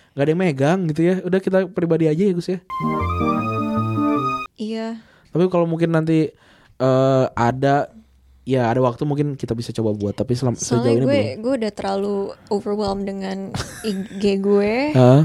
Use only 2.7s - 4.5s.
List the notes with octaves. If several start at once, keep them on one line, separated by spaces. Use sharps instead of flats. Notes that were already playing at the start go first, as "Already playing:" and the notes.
Already playing: C6
D#3 G3 A#3
F2 D6
D#6
D#3 G3 A#3 D6
D#6
A2
A3 D4
A2
A3 D4
D6
C3 D#6